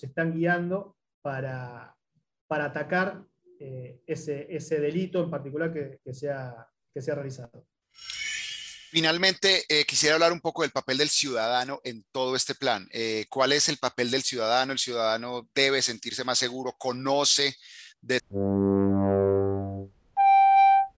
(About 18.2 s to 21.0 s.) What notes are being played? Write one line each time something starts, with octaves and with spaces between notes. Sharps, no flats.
G2
G5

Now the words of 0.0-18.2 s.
están guiando para, para atacar eh, ese, ese, delito en particular que, que, sea, que sea realizado. Finalmente, eh, quisiera hablar un poco del papel del ciudadano en todo este plan. Eh, ¿Cuál es el papel del ciudadano? El ciudadano debe sentirse más seguro, conoce de